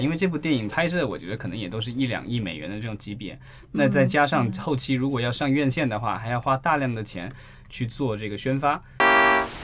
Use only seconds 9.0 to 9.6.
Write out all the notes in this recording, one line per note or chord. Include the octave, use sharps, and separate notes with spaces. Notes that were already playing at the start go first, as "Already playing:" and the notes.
Already playing: A#3 C#4 E4 G4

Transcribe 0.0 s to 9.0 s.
因为这部电影拍摄，我觉得可能也都是一两亿美元的这种级别，那再加上后期如果要上院线的话，还要花大量的钱去做这个宣发。